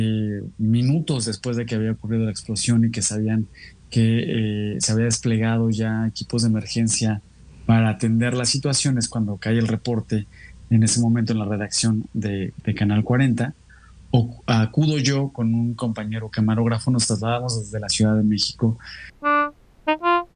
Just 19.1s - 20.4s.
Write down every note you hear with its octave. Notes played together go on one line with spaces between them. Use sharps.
D4
D#4
F4